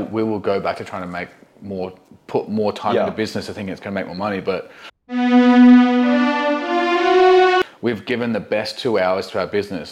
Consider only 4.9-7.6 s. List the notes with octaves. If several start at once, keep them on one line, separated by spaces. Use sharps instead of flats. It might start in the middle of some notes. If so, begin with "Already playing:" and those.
B3
D4
F4
F#4